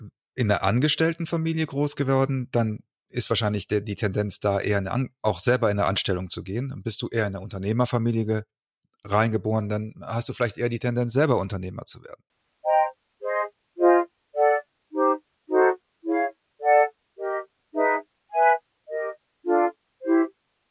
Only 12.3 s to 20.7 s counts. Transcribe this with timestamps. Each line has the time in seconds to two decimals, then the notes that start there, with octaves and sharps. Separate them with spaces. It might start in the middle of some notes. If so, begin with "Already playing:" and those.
12.64 C5 D#5 G5 A#5
13.21 G#4 C5 D#5
13.78 F4 G#4 C5 D#5
14.35 A4 D5 F#5
14.91 D#4 G4 C5
15.48 D#4 F#4 A4 C5
16.04 E4 G#4 C#5 F5
16.61 A4 D5 F#5
17.18 G4 A#4 D#5
17.75 D#4 G#4 B4 E5
18.31 B4 E5 G#5
18.88 G4 A#4 D#5
19.45 D4 F4 A4
20.02 E4 G4 C5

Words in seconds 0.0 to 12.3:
in einer Angestelltenfamilie groß geworden, dann ist wahrscheinlich der, die Tendenz da eher eine, auch selber in eine Anstellung zu gehen. Und bist du eher in eine Unternehmerfamilie reingeboren, dann hast du vielleicht eher die Tendenz, selber Unternehmer zu werden.